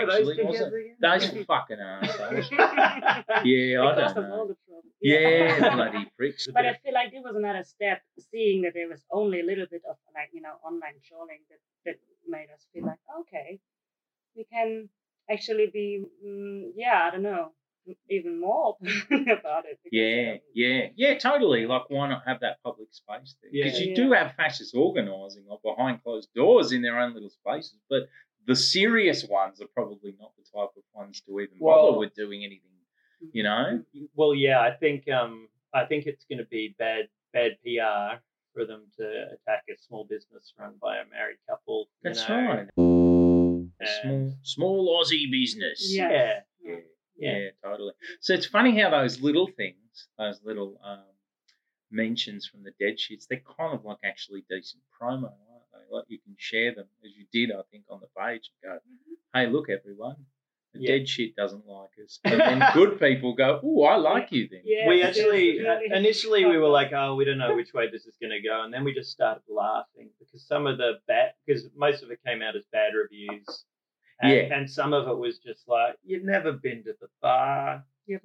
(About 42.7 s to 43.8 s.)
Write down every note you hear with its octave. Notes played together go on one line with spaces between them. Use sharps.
F2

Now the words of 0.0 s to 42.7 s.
Are those actually, wasn't it? Those fucking assholes. yeah, Yeah, I don't know. All. Yeah, bloody pricks. But I feel like it was another step, seeing that there was only a little bit of like you know online trolling that that made us feel like okay, we can actually be mm, yeah I don't know even more about it. because, Yeah, um, yeah, yeah, totally. Like, why not have that public space there? Because Yeah. you do have fascists organising like behind closed doors in their own little spaces, but the serious ones are probably not the type of ones to even Well- bother with doing anything. You know? Well, yeah, I think um, I think it's going to be bad bad PR for them to attack a small business run by a married couple. you That's know, right.